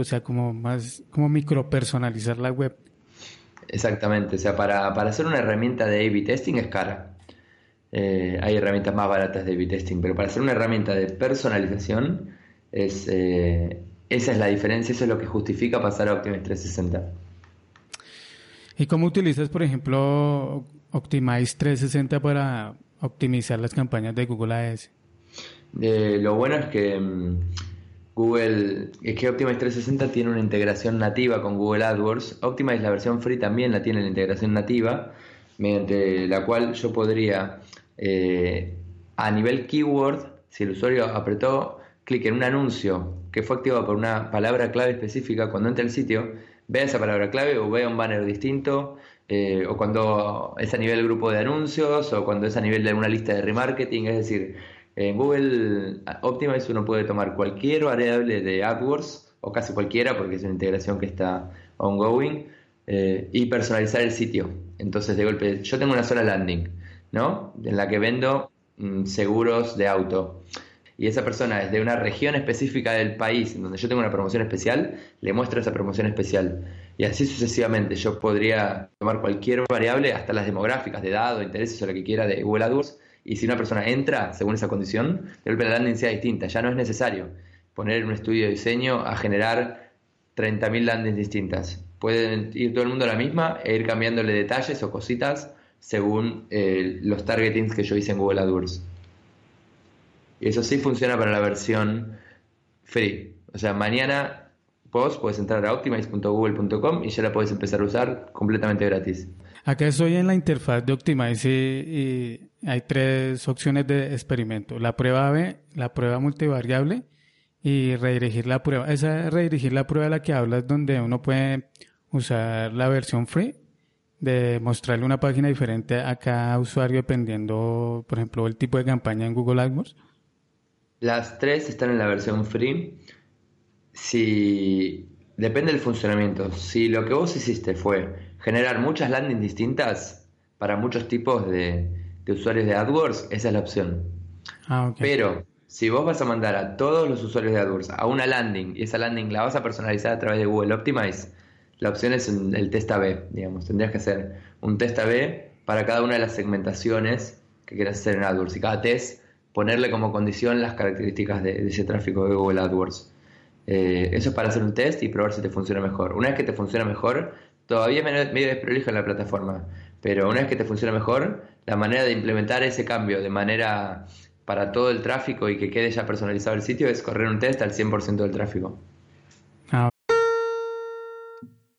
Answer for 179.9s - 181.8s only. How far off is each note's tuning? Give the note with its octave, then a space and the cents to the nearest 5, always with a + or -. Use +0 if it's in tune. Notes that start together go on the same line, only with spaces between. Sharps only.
A#4 -30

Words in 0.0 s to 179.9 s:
sea, como más, como micro personalizar la web. Exactamente, o sea, para, para hacer una herramienta de A-B testing es cara. Eh, hay herramientas más baratas de A-B testing, pero para hacer una herramienta de personalización, es, eh, esa es la diferencia, eso es lo que justifica pasar a Optimize 360. ¿Y cómo utilizas, por ejemplo, Optimize 360 para optimizar las campañas de Google Ads? Eh, lo bueno es que mm, Google, es que Optimize 360 tiene una integración nativa con Google AdWords. Optimize, la versión free, también la tiene la integración nativa, mediante la cual yo podría, eh, a nivel keyword, si el usuario apretó clic en un anuncio que fue activado por una palabra clave específica, cuando entra al sitio, vea esa palabra clave o vea un banner distinto, eh, o cuando es a nivel grupo de anuncios, o cuando es a nivel de una lista de remarketing, es decir, en Google Optimize uno puede tomar cualquier variable de AdWords, o casi cualquiera, porque es una integración que está ongoing, eh, y personalizar el sitio. Entonces, de golpe, yo tengo una sola landing, ¿no? En la que vendo mm, seguros de auto y esa persona es de una región específica del país donde yo tengo una promoción especial, le muestro esa promoción especial. Y así sucesivamente. Yo podría tomar cualquier variable, hasta las demográficas, de edad o intereses o lo que quiera de Google AdWords, y si una persona entra según esa condición, de golpe la landing sea distinta. Ya no es necesario poner un estudio de diseño a generar 30.000 landings distintas. Puede ir todo el mundo a la misma e ir cambiándole detalles o cositas según eh, los targetings que yo hice en Google AdWords. Y eso sí funciona para la versión free. O sea, mañana vos puedes entrar a optimize.google.com y ya la puedes empezar a usar completamente gratis. Acá estoy en la interfaz de Optimize y, hay tres opciones de experimento. La prueba B, la prueba multivariable y redirigir la prueba. Esa redirigir la prueba de la que hablas donde uno puede usar la versión free de mostrarle una página diferente a cada usuario dependiendo, por ejemplo, el tipo de campaña en Google AdWords. Las tres están en la versión free. Si depende del funcionamiento. Si lo que vos hiciste fue generar muchas landings distintas para muchos tipos de, usuarios de AdWords, esa es la opción. Ah, Pero si vos vas a mandar a todos los usuarios de AdWords a una landing y esa landing la vas a personalizar a través de Google Optimize, la opción es el test A-B, digamos. Tendrías que hacer un test A-B para cada una de las segmentaciones que quieras hacer en AdWords. Y cada test ponerle como condición las características de, ese tráfico de Google AdWords. Eh, eso es para hacer un test y probar si te funciona mejor. Una vez que te funciona mejor, todavía medio desprolijo en la plataforma, pero una vez que te funciona mejor, la manera de implementar ese cambio de manera para todo el tráfico y que quede ya personalizado el sitio es correr un test al 100% del tráfico. Ah,